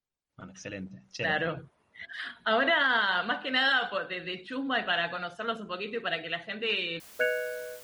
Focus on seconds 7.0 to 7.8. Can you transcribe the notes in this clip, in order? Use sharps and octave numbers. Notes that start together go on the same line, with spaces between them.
B4 D#5 F#6 G#6 C#7 F7